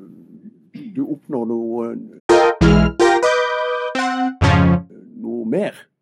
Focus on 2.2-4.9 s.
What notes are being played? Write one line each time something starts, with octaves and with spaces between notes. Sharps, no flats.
F4 A4 A#4 D#5 G5
B1 E3 G#3 E4 F6
F4 G4 A#4 G5 A#6
B4 D#5 D6 G6
C4 F#5
F2 G#2 C#3 F3 C#4